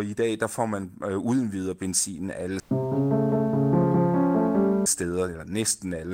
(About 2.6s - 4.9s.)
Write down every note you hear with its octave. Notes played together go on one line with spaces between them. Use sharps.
C3
C#3
A3
A3
C#3
F3
F3
C#4
A3
G3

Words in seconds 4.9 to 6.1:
steder, eller næsten alle